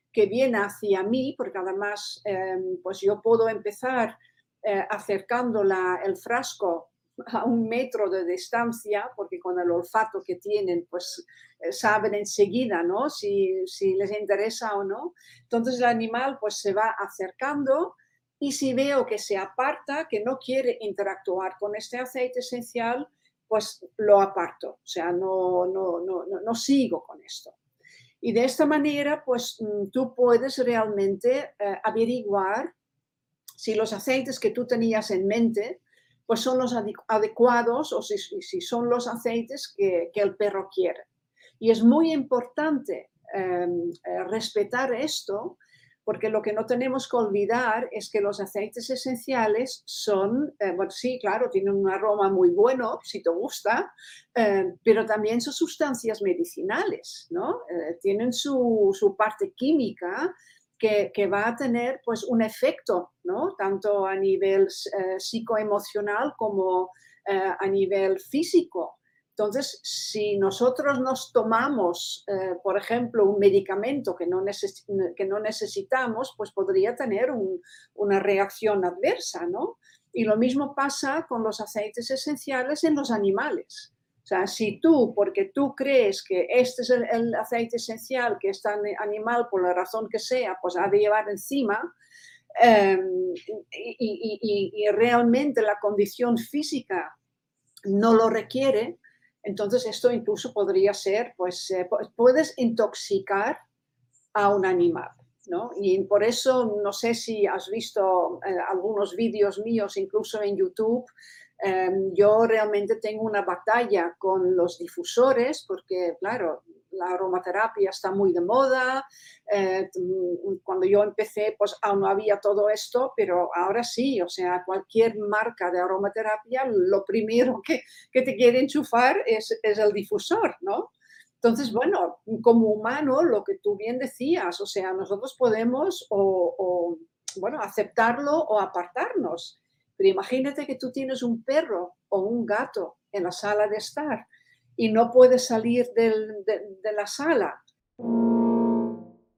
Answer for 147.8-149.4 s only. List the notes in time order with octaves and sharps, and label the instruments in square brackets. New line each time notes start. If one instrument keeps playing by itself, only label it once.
[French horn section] A2 F3 G#3 A#3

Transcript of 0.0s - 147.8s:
que viene hacia mí, porque además, em, pues yo puedo empezar eh, acercando el frasco a un metro de distancia, porque con el olfato que tienen, pues eh, saben enseguida, ¿no? Si, si, les interesa o no. Entonces el animal pues se va acercando y si veo que se aparta, que no quiere interactuar con este aceite esencial, pues lo aparto, o sea, no, no, no, no sigo con esto. Y de esta manera, pues mm, tú puedes realmente eh, averiguar si los aceites que tú tenías en mente pues son los adecuados o si, si son los aceites que, el perro quiere. Y es muy importante em, eh, respetar esto porque lo que no tenemos que olvidar es que los aceites esenciales son, eh, bueno, sí, claro, tienen un aroma muy bueno, si te gusta, eh, pero también son sustancias medicinales, ¿no? tienen su, su, parte química que, va a tener pues un efecto, ¿no? Tanto a nivel eh, psicoemocional como eh, a nivel físico. Entonces, si nosotros nos tomamos, eh, por ejemplo, un medicamento que no, que no necesitamos, pues podría tener una reacción adversa, ¿no? Y lo mismo pasa con los aceites esenciales en los animales. O sea, si tú, porque tú crees que este es el, aceite esencial que este animal, por la razón que sea, pues ha de llevar encima, em, y, realmente la condición física no lo requiere, entonces esto incluso podría ser, pues, eh, puedes intoxicar a un animal. ¿no? Y por eso, no sé si has visto eh, algunos vídeos míos, incluso en YouTube, Em, yo realmente tengo una batalla con los difusores porque, claro, la aromaterapia está muy de moda. Eh, cuando yo empecé, pues aún no había todo esto, pero ahora sí, o sea, cualquier marca de aromaterapia, lo primero que, que te quiere enchufar es, es, el difusor, ¿no? Entonces, bueno, como humano, lo que tú bien decías, o sea, nosotros podemos o, o bueno, aceptarlo o apartarnos. Pero imagínate que tú tienes un perro o un gato en la sala de estar y no puedes salir de, la sala